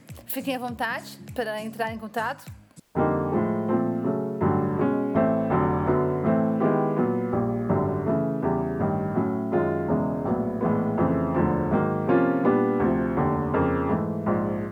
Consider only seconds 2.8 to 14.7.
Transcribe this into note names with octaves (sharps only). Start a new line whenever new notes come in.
F2 D3 G3 A#3 D#4
A2 F3 G#3
A#2 F3 A3 C4
C#3 F#3 A3 C#4
A1 G2 D3 F#3
B2 G#3 C#4
A1 A2 E3 A3 C4
F1 F2 D3 F#3
F#2 D3 F#3 B3
A2 E3 A3 C4
D#3 G#3 B3 E4 G4
A#2 F#3 B3
A#1 A#2 G3
G#1 F#2 D3 G3
C#3 E3 A3
E2 C#3 E3 G3
A1 G2 D#3
A2 F#3 A3 C#4
F#2 D#3 G#3 C#4 F4
E1 E2 C#3 E3 G#3
A#1 A2 F#3 B3
A#1 A2 E3 G#3 B3
F2 C#3 E3 A3 C4
E1 D2 D3 F3
G#2 D#3 F#3 A#3
C3 F3 A#3 C#4 F4
A#2 G3 B3 D4 G4
D2 C3 F3
F1 D#2 D3
F2 C#3 F3 A#3
G#2 E3 A3
A#1 G#2 F3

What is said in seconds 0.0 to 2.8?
Fiquem à vontade para entrar em contato.